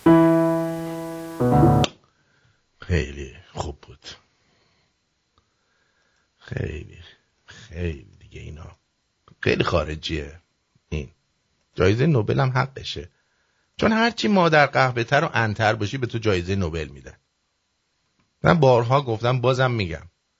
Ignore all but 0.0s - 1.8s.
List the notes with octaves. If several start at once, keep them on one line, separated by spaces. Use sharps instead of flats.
E3 E4
B2 B3
D2 D3
A2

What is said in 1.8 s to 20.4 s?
خیلی خوب بود. خیلی خیلی دیگه اینا. خیلی خارجیه. این. جایزه نوبل هم حقشه. چون هرچی مادر قهوه تر و انتر باشی به تو جایزه نوبل میدن. من بارها گفتم بازم میگم.